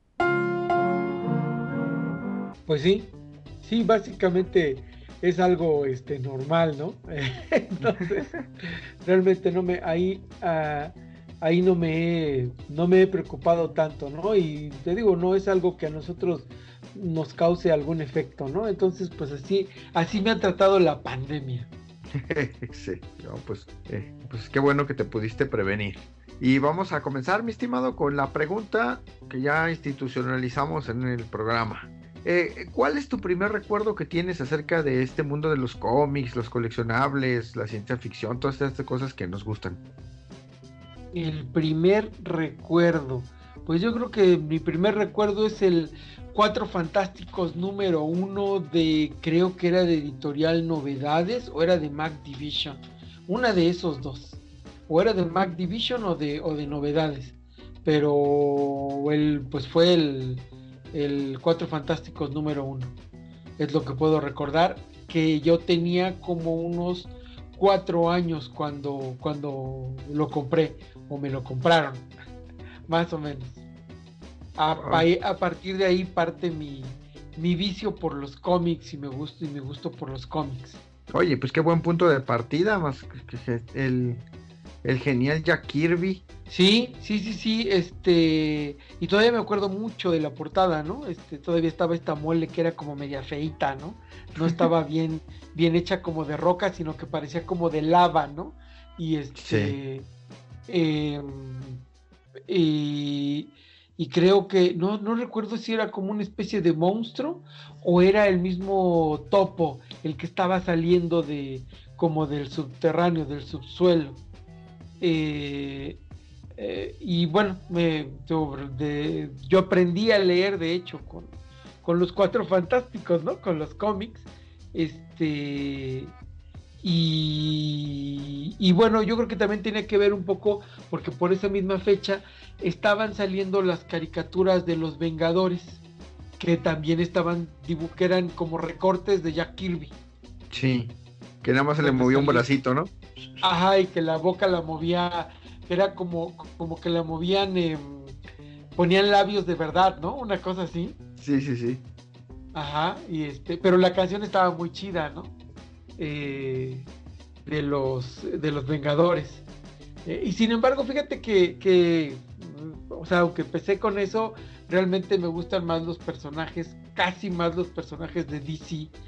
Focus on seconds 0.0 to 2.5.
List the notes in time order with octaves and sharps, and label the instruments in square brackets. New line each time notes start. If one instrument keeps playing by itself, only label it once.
[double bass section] C#3 F3 G#3 [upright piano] F4 F5
[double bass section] C#3 F#3 A3 C#4 [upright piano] F4 F5
[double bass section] D3 F3 A#3
C3 E3 G3 A#3 C#4
D3 G3 B3